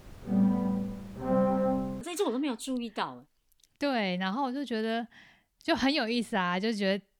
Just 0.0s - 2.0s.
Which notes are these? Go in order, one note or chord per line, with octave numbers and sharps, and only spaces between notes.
A2 G3 B3
C3 G3 C4